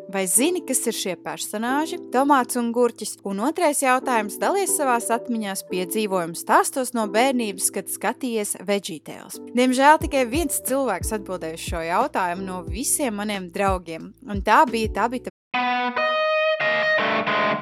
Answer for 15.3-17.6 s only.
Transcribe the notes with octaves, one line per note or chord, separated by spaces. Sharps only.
B3
D#5
D#5 F5
D#5
G2 A3
D2 G#3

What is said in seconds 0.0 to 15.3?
Vai zini, kas ir šie personāži, Tomāts un Gurķis? Un otrais jautājums- dalies savās atmiņās piedzīvojumu stāstos no bērnības, kad skatījies Veggietales. Diemžēl tikai viens cilvēks atbildēja uz šo jautājumu no visiem maniem draugiem, un tā bija Tabita